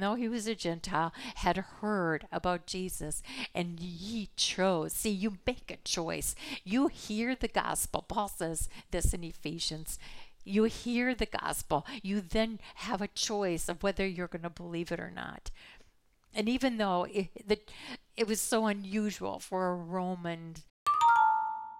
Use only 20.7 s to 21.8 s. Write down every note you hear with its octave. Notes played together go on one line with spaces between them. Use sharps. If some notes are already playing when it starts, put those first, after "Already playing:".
D6
D#6
A#5
F6
A5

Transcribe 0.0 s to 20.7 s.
though he was a Gentile, had heard about Jesus and he chose. See, you make a choice. You hear the gospel. Paul says this in Ephesians you hear the gospel. You then have a choice of whether you're going to believe it or not. And even though it, the, it was so unusual for a Roman